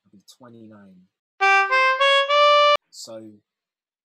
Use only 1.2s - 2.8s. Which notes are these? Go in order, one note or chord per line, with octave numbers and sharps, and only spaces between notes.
G4
C5
C#5
D5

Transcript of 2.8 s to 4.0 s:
So,